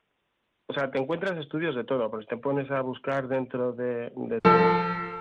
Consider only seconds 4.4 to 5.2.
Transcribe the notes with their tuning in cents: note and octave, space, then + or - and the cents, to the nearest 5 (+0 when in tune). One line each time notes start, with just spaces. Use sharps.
F3 +0 A4 +30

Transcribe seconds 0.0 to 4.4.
o sea, te encuentras estudios de todo, porque te pones a buscar dentro de, de